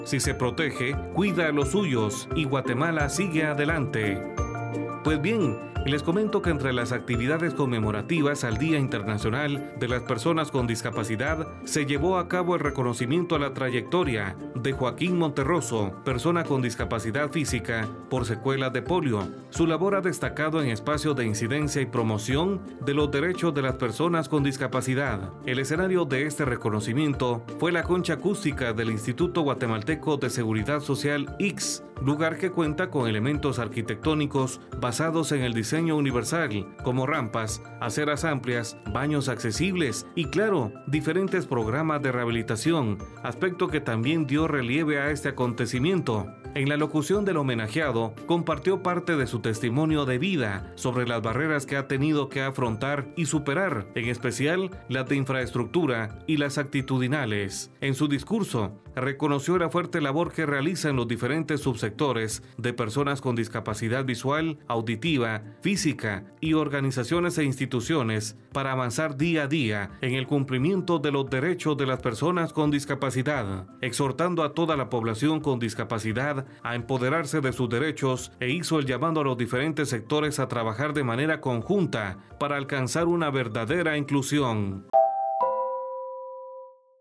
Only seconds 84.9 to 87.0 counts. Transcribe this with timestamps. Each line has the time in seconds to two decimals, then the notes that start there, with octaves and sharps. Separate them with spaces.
84.93 E5 G5
85.41 C5 B5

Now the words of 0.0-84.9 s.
Si se protege, cuida a los suyos y Guatemala sigue adelante. Pues bien, les comento que entre las actividades conmemorativas al Día Internacional de las Personas con Discapacidad se llevó a cabo el reconocimiento a la trayectoria de Joaquín Monterroso, persona con discapacidad física por secuelas de polio. Su labor ha destacado en espacios de incidencia y promoción de los derechos de las personas con discapacidad. El escenario de este reconocimiento fue la concha acústica del Instituto Guatemalteco de Seguridad Social X, lugar que cuenta con elementos arquitectónicos basados en el diseño universal, como rampas, aceras amplias, baños accesibles y claro, diferentes programas de rehabilitación, aspecto que también dio relieve a este acontecimiento. En la locución del homenajeado, compartió parte de su testimonio de vida sobre las barreras que ha tenido que afrontar y superar, en especial las de infraestructura y las actitudinales. En su discurso, reconoció la fuerte labor que realizan los diferentes subsectores de personas con discapacidad visual, auditiva, física y organizaciones e instituciones para avanzar día a día en el cumplimiento de los derechos de las personas con discapacidad, exhortando a toda la población con discapacidad a empoderarse de sus derechos e hizo el llamado a los diferentes sectores a trabajar de manera conjunta para alcanzar una verdadera inclusión.